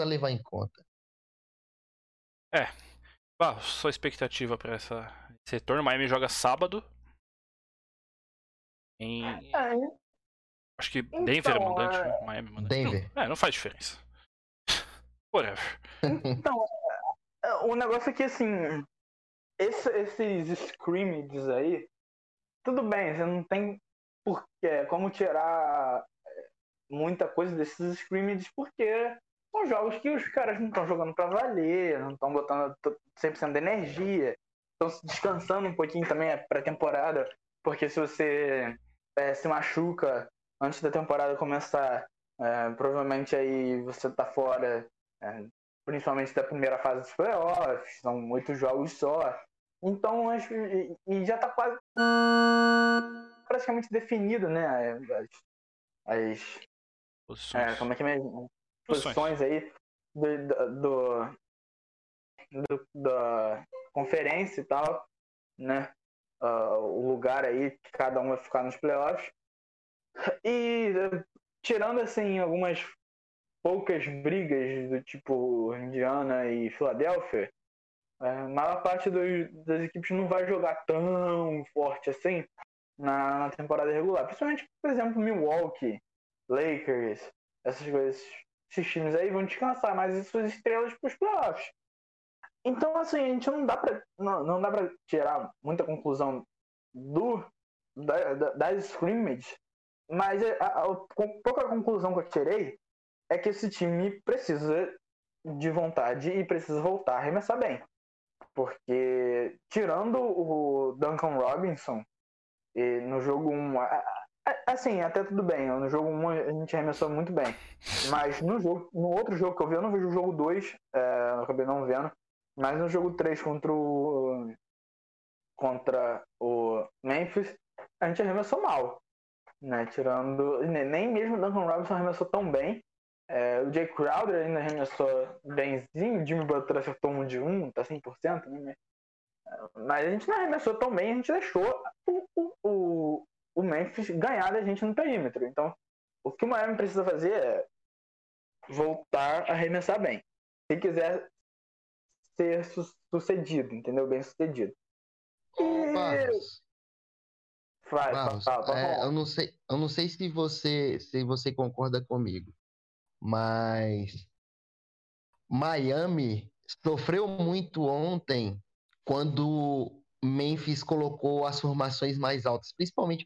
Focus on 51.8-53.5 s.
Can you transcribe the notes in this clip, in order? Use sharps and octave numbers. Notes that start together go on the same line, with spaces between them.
A#3 F#6